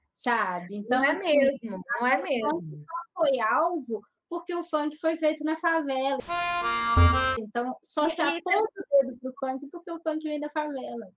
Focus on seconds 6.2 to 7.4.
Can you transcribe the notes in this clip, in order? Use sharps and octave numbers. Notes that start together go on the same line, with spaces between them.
F4
A#3
F2 A#3
C4